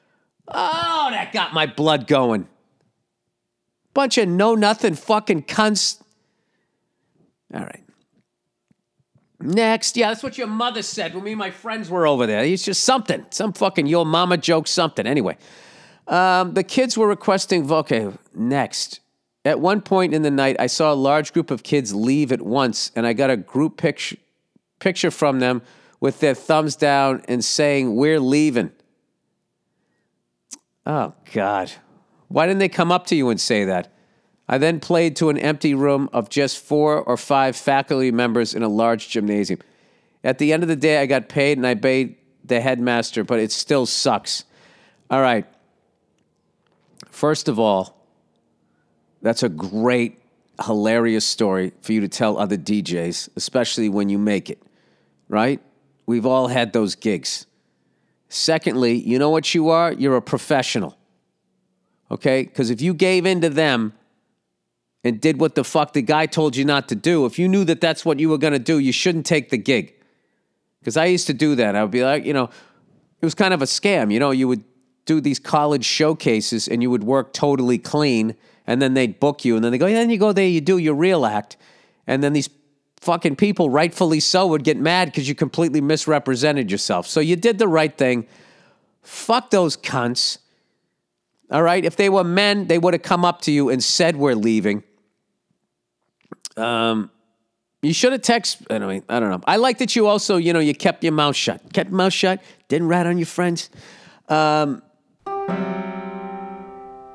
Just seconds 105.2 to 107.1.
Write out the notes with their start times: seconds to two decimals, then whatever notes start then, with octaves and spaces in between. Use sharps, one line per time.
105.26 G4
105.48 F#3 G3 C4 E5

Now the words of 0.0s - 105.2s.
Oh, that got my blood going. Bunch of know nothing fucking cunts. All right. Next, yeah, that's what your mother said when me and my friends were over there. It's just something, some fucking your mama joke, something. Anyway, um, the kids were requesting. Okay, next. At one point in the night, I saw a large group of kids leave at once, and I got a group picture picture from them with their thumbs down and saying, "We're leaving." Oh God, why didn't they come up to you and say that? I then played to an empty room of just four or five faculty members in a large gymnasium. At the end of the day, I got paid and I paid the headmaster, but it still sucks. All right. First of all, that's a great, hilarious story for you to tell other DJs, especially when you make it, right? We've all had those gigs. Secondly, you know what you are? You're a professional. Okay? Because if you gave in to them and did what the fuck the guy told you not to do, if you knew that that's what you were going to do, you shouldn't take the gig. Because I used to do that. I would be like, you know, it was kind of a scam. You know, you would do these college showcases and you would work totally clean and then they'd book you and then they go, yeah, then you go there, you do your real act. And then these fucking people, rightfully so, would get mad because you completely misrepresented yourself. So you did the right thing. Fuck those cunts. All right. If they were men, they would have come up to you and said, We're leaving. You should have text. Anyway, I don't know. I like that you also, you know, you kept your mouth shut. Kept mouth shut. Didn't rat on your friends. Um,